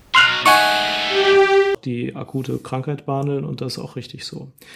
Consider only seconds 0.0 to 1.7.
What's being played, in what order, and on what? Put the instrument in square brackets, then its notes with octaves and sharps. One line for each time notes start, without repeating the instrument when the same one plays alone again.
[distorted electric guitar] B2 F#3 [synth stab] C6 F6 F#6
[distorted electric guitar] G#2 A3 [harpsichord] D#4 F#5 G#5 [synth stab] C#6
[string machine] G4